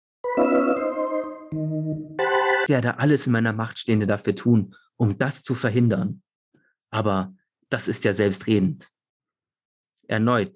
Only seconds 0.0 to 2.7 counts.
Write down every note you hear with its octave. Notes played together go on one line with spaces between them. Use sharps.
B4
B3 C#4 D#4 F4 E5
D#4 C5
D#3
G4 C5 F#5 A5 B5